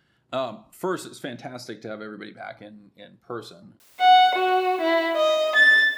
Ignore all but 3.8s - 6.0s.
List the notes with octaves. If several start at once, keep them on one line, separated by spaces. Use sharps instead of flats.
F#5
F#4
E4
D#5
A6